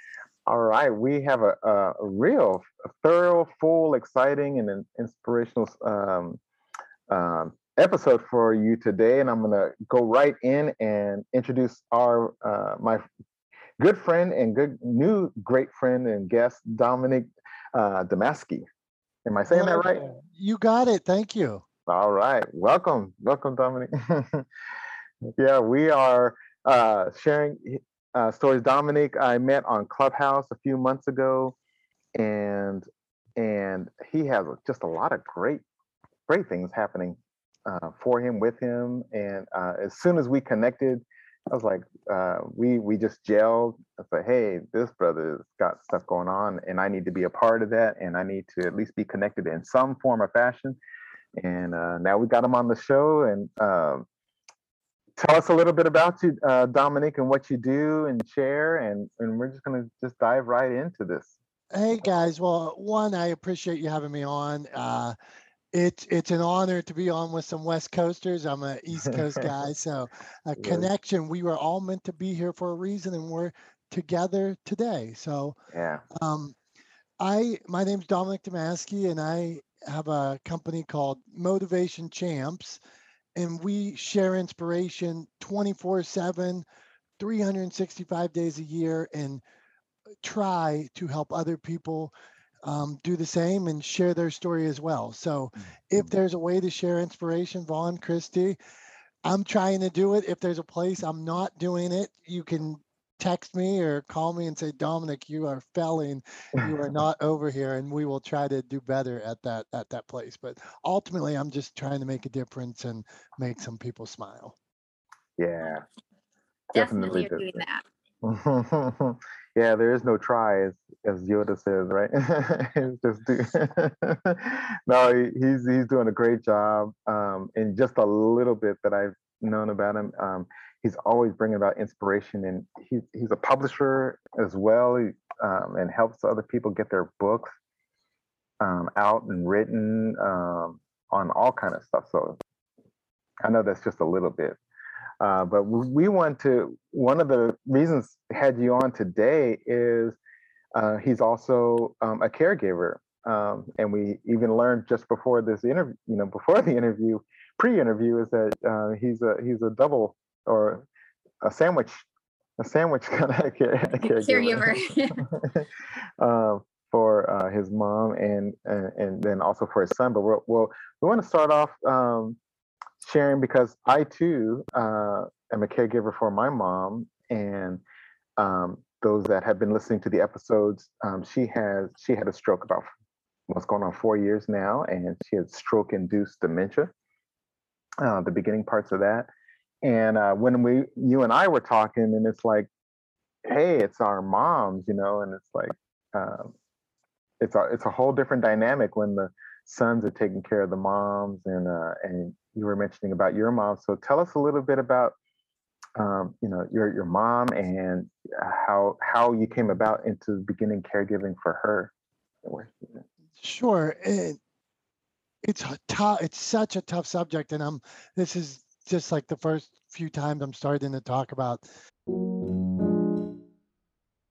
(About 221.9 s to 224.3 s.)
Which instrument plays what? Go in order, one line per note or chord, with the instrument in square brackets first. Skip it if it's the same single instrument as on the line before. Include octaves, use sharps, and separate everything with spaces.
[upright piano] F#3 A#3
F#2
F3 G#3 D4 F4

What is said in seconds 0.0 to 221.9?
All right, we have a, a real a thorough, full, exciting, and an inspirational um, um, episode for you today, and I'm going to go right in and introduce our uh, my good friend and good new great friend and guest, Dominic uh, Damaski. Am I saying that right? You got it. Thank you. All right. Welcome. Welcome, Dominic. yeah, we are uh, sharing uh, stories. Dominic, I met on Clubhouse a few months ago, and and he has just a lot of great, great things happening uh, for him, with him. And uh, as soon as we connected, I was like, uh, we we just gelled. I said, hey, this brother's got stuff going on, and I need to be a part of that, and I need to at least be connected in some form or fashion. And uh, now we got him on the show, and um, tell us a little bit about you, uh, Dominic, and what you do, and share, and and we're just gonna just dive right into this. Hey guys, well, one, I appreciate you having me on. It's it's an honor to be on with some West Coasters. I'm an East Coast guy, so a connection. We were all meant to be here for a reason, and we're together today. So yeah, um, I my name's Dominic Damaski, and I have a company called Motivation Champs, and we share inspiration 24 7, 365 days a year, and try to help other people um, do the same and share their story as well. So if Mm-hmm. there's a way to share inspiration, Vaughn, Christy, I'm trying to do it. If there's a place I'm not doing it, you can text me or call me and say, Dominic, you are failing. You are not over here, and we will try to do better at that at that place. But ultimately, I'm just trying to make a difference and make some people smile. yeah, Definitely, Definitely are doing that. yeah, there is no try, as, as Yoda says, right? Just do. no, he- he's he's doing a great job. Um, and just a little bit that I've known about him, um, he's always bringing about inspiration, and he's he's a publisher as well, um, and helps other people get their books um, out and written um, on all kind of stuff. So I know that's just a little bit. Uh, but we we want to, one of the reasons had you on today is uh, he's also um, a caregiver. Um, and we even learned just before this interview, you know, before the interview, pre-interview is that uh, he's a, he's a double or a sandwich, a sandwich kind of care, caregiver. Caregiver. um, for uh, his mom and, and and then also for his son. But we'll, we'll we want to start off um, sharing because I too uh, am a caregiver for my mom, and um, those that have been listening to the episodes, um, she has she had a stroke about what's going on four years now, and she had stroke-induced dementia. Uh, the beginning parts of that, and uh, when we you and I were talking, and it's like, hey, it's our moms, you know, and it's like. Um, it's a it's a whole different dynamic when the sons are taking care of the moms and uh, and you were mentioning about your mom so tell us a little bit about um, you know your your mom and how how you came about into beginning caregiving for her Sure. It, it's tough. It's such a tough subject, and I'm. This is just like the first few times I'm starting to talk about,